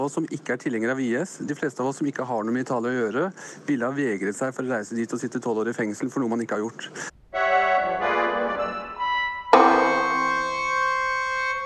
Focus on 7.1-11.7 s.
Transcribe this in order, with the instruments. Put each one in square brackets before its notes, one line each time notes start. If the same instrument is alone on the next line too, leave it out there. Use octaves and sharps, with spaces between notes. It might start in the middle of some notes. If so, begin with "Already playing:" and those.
[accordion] G3 C#5 E5 F#5
G2 F3
A3 A#3 F4 G#4 B4 D5
G3 A#3
F#2 F#3 G#3 D5
E6
[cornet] B5
[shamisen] E3 B3 C4 [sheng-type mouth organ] C5 C#6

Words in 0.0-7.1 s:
oss som ikke er tilhengere av IS, de fleste av oss som ikke har noe med Italia å gjøre, ville ha vegret seg for å reise dit og sitte tolv år i fengsel for noe man ikke har gjort.